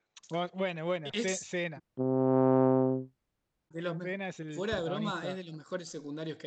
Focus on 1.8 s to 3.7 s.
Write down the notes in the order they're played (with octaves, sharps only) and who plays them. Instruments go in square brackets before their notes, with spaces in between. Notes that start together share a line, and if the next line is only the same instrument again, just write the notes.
[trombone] C3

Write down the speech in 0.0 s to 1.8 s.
Bu- Bueno, bueno, Ce- es Cena.